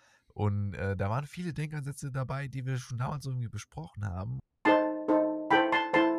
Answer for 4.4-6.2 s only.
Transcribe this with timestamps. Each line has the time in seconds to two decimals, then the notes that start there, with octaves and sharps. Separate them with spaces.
4.65 D#4 A4 C5 A5 C6
5.08 D#4 A4 C5
5.51 E4 A4 C5 G5 B5
5.72 A5 C6
5.93 E4 A4 C5 A5 C6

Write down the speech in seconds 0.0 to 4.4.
Und äh, da waren viele Denkansätze dabei, die wir schon damals irgendwie besprochen haben.